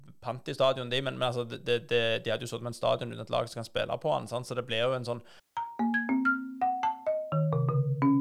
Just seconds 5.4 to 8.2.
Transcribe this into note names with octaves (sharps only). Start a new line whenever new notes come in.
A#5
A#3
G#6
C4
F6
F#5
A5
D#5
D#3
C3
C#3
C#4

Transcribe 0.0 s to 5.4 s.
pant i stadion, de, men, men altså, de, de, de, hadde jo sittet med en stadion uten et lag som kan spille på den. Så det blir jo en sånn